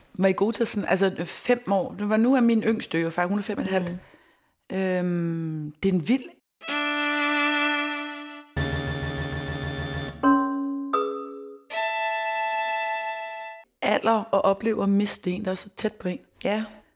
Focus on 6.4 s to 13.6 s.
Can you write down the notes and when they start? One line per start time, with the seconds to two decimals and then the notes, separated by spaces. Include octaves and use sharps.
6.63 D4 E5
8.57 D#2 C#3 A6
10.23 C#4 A#4 C#5 C6
10.93 G#4 B4 D#6 E6
11.70 E5 A5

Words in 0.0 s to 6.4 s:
Var I gode til sådan, altså fem år, det var nu er min yngste jo faktisk, hun er fem og et halvt. Mm. Øhm, det er en vild